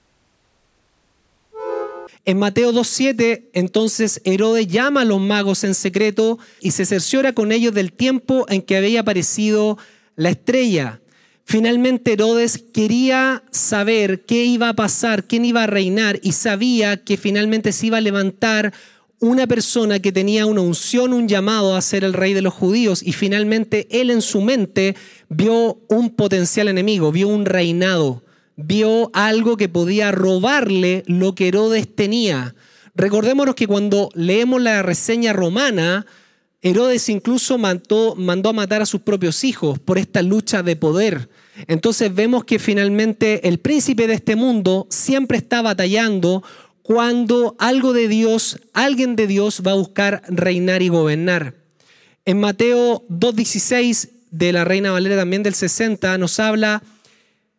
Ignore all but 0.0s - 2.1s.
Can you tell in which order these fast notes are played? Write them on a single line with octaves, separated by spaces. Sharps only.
A4 B4 C5 F4 G#4